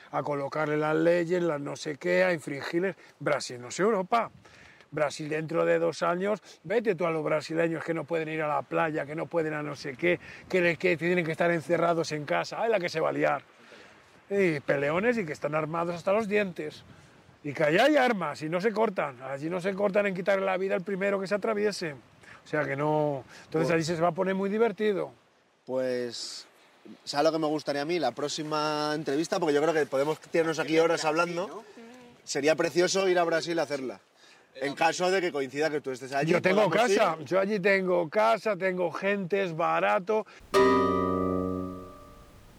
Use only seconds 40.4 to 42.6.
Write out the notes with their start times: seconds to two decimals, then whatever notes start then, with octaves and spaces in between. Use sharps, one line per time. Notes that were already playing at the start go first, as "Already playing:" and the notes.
40.54 F#2 C4 G4 D5 D#5 B5